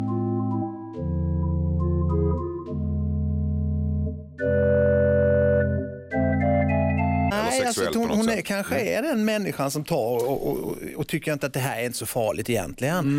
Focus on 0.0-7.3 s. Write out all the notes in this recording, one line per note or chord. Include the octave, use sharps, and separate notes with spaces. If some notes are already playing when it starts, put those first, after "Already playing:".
Already playing: A2 G#3 C4
F4
E4
E2 D3 F3
F4
E4 G#4
F4
E2 D3 G#3
F2 C3 G#3 B4 D5
F2 D3 G#3 C4 C5 E5
D5 F5
E5 G#5
F5 A5